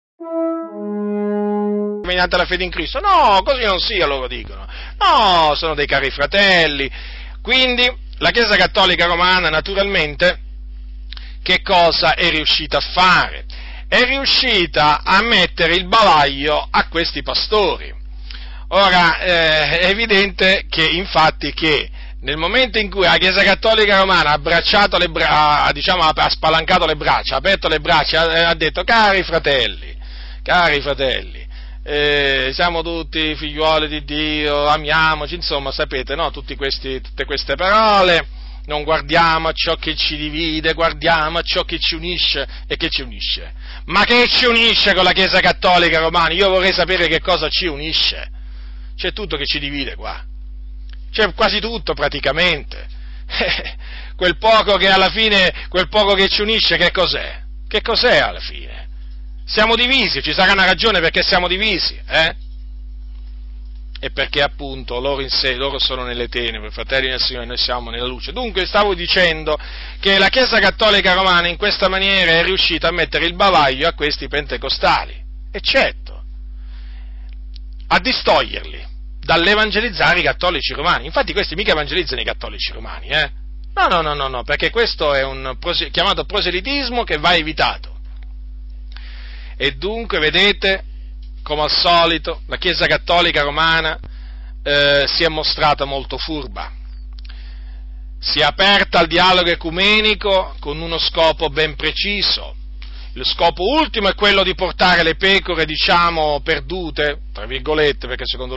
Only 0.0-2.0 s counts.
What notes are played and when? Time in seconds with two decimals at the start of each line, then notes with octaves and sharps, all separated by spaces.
0.21 E4
0.65 G#3